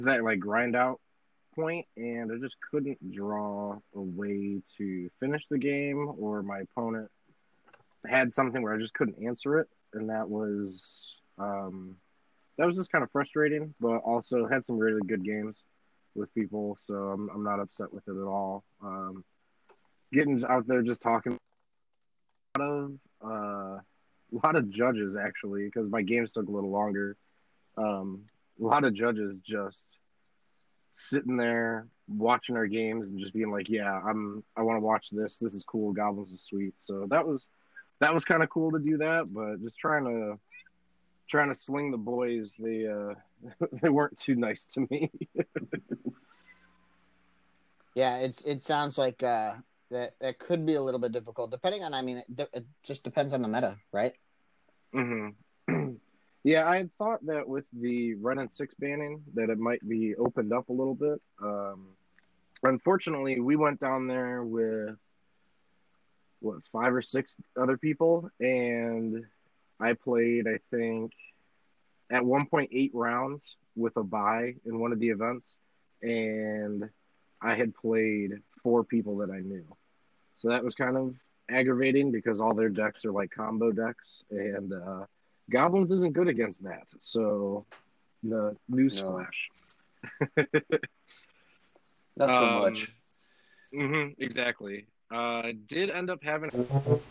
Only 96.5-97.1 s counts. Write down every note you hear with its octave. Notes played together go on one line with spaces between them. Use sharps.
B2
C#3
B2 D3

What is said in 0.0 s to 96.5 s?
that like grind out point, and I just couldn't draw a way to finish the game, or my opponent had something where I just couldn't answer it, and that was um, that was just kind of frustrating. But also had some really good games with people, so I'm I'm not upset with it at all. Um, getting out there just talking a lot of uh, a lot of judges actually because my games took a little longer. Um, a lot of judges just sitting there watching our games and just being like, "Yeah, I'm I want to watch this. This is cool. Goblins is sweet." So that was that was kind of cool to do that, but just trying to trying to sling the boys, they uh, they weren't too nice to me. Yeah, it's it sounds like uh, that that could be a little bit difficult, depending on. I mean, it, it just depends on the meta, right? hmm yeah, I had thought that with the Wrenn and Six banning that it might be opened up a little bit. Um, unfortunately, we went down there with what five or six other people, and I played, I think, at one point eight rounds with a buy in one of the events, and I had played four people that I knew. So that was kind of aggravating because all their decks are like combo decks, and uh, Goblins isn't good against that. So the newsflash. Not so Um, much. hmm exactly. Uh, did end up having